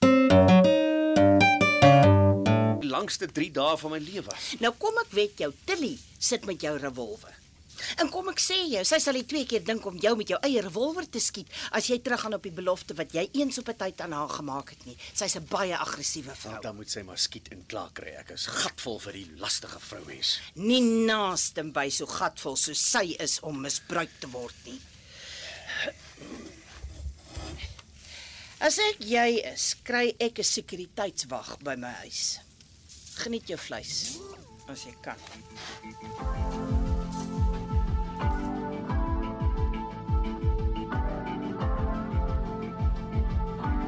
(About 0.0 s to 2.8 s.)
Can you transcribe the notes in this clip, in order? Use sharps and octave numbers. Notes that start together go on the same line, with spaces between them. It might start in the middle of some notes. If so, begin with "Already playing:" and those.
C4
F#2
F#3
D#4
G2
G5
D5
C#3
G2
A2